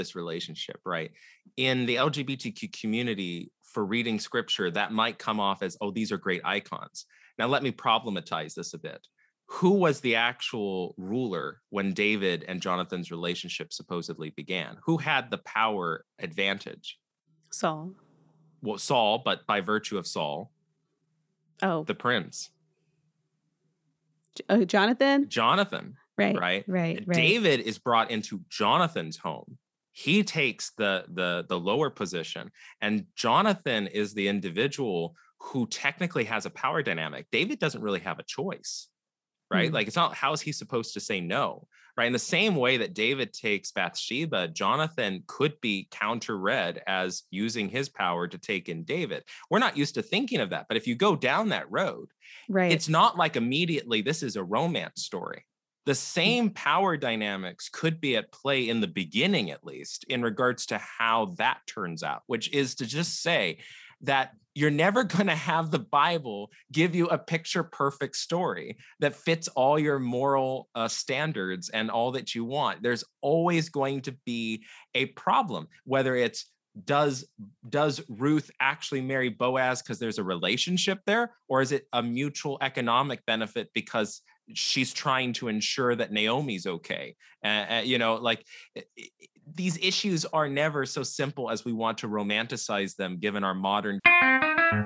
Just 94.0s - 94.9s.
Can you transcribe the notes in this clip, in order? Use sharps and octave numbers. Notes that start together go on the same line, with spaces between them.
F4
C4
D#4
E4
G#2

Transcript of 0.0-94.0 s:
this relationship right in the lgbtq community for reading scripture that might come off as oh these are great icons now, let me problematize this a bit. Who was the actual ruler when David and Jonathan's relationship supposedly began? Who had the power advantage? Saul. Well, Saul, but by virtue of Saul. Oh. The prince. Uh, Jonathan? Jonathan. Right. Right. Right. David is brought into Jonathan's home. He takes the the the lower position, and Jonathan is the individual who technically has a power dynamic, David doesn't really have a choice, right? Mm-hmm. Like it's not how is he supposed to say no, right? In the same way that David takes Bathsheba, Jonathan could be counter read as using his power to take in David. We're not used to thinking of that, but if you go down that road, right, it's not like immediately this is a romance story. The same power dynamics could be at play in the beginning, at least, in regards to how that turns out, which is to just say that you're never going to have the Bible give you a picture perfect story that fits all your moral uh, standards and all that you want. There's always going to be a problem, whether it's does does Ruth actually marry Boaz because there's a relationship there or is it a mutual economic benefit because she's trying to ensure that Naomi's okay uh, uh, you know like these issues are never so simple as we want to romanticize them given our modern